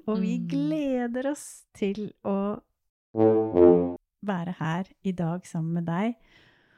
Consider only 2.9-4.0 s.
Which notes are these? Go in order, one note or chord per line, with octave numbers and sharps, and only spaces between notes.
A2
F2